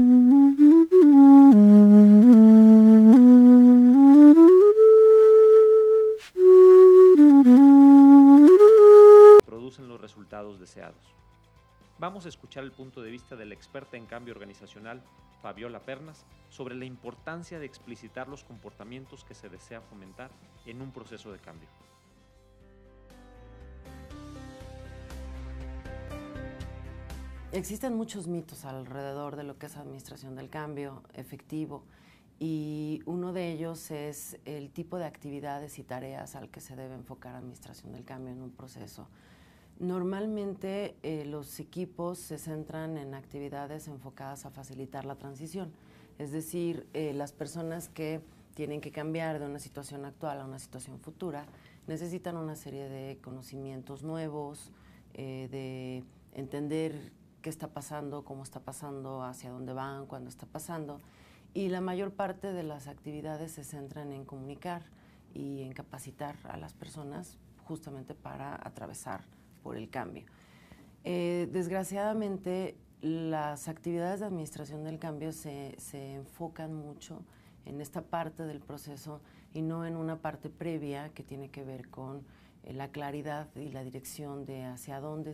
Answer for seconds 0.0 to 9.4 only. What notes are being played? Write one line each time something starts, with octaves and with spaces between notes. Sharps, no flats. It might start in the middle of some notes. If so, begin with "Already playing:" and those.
Already playing: B3
C#4
D4
E4
F#4
D4
C#4
G#3
B3
A3
C#4
B3
C#4
D4
E4
F#4
G#4
A4
F#4
D4
C#4
B3
C#4
D4
F#4
G#4
A4
G#4